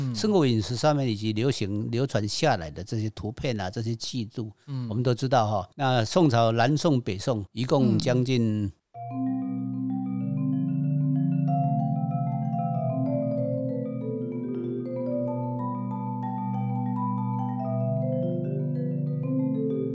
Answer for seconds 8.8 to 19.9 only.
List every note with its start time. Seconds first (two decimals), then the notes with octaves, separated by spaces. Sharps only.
8.94 B2 F5
9.11 C4
9.27 G3
9.42 B2
9.58 B2
9.74 C4
9.90 G3
10.06 B2
10.21 D3
10.37 C4
10.53 F3
10.69 D3
10.84 D3
11.01 C4
11.16 F3
11.32 D3
11.48 C3 F5
11.64 A3
11.79 E3 G5
11.96 C3
12.11 C3 F5
12.27 A3
12.32 G5
12.42 E3 G5
12.53 F5
12.58 C3
12.74 B2 E5
12.90 C4
13.06 A3 D5
13.22 B2
13.31 D5
13.37 B2 C5
13.54 C4 C5
13.69 A3 B4
13.86 B2
14.01 B3 A4
14.17 B2
14.22 F4
14.32 B3
14.43 G4
14.49 B2
14.55 F4
14.64 B3 G4
14.80 B2
14.86 C5
14.96 B3
15.06 D5
15.12 B2
15.28 B2 A5
15.43 B3
15.59 G3 B5
15.75 B2
15.91 B2 A5
16.07 B3
16.23 G3 A5
16.38 B2
16.54 B2 G5
16.70 B3
16.76 A5
16.86 G3
16.96 B5
17.02 B2
17.17 B2 A5
17.34 B3
17.39 G5
17.49 G3
17.60 E5
17.65 B2
17.80 D3 E5
17.97 B3
18.02 C5
18.12 F3
18.23 F4
18.29 D3
18.44 D3 G4
18.60 B3
18.75 F3 B4
18.91 D3
19.07 B2 B4
19.23 C4 C5
19.39 A3
19.55 B2 A4
19.70 B2 G4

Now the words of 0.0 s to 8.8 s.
生活饮食上面以及流行流传下来的这些图片啊，这些记录，嗯，我们都知道哈。那宋朝南宋北宋一共将近。